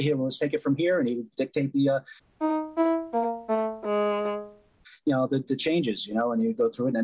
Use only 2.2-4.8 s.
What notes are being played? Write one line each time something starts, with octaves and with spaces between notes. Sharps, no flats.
D#4
E4
A#3
A3
G#3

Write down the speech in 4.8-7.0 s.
you know, the, the changes, you know, and he would go through it, and then